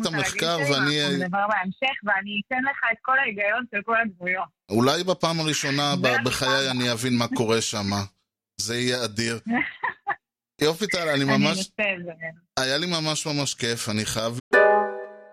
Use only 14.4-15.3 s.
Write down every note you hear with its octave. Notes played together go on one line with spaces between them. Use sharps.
G#3 G4 B4 D5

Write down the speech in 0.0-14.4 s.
את המחקר ואני- ואנחנו נדבר בהמשך, ואני אתן לך את כל ההיגיון של כל הדמויות. אולי בפעם הראשונה בחיי. אני אבין מה קורה שם. זה יהיה אדיר. יופי טל, אני ממש. היה לי ממש ממש כיף, אני חייב